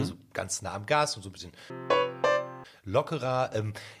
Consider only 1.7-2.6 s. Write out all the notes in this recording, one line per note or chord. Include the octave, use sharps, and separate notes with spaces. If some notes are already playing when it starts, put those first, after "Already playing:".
Already playing: C3 F3
B4 C#5
C5 D5